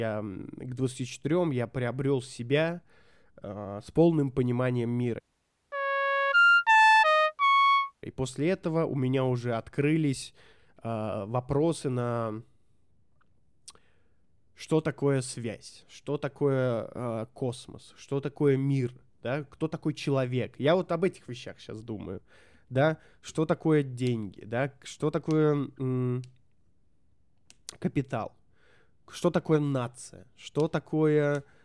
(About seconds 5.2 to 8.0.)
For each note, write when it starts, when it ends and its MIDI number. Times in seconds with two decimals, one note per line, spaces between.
5.74 6.31 73
6.34 6.58 89
6.68 7.04 81
7.04 7.27 75
7.41 7.86 85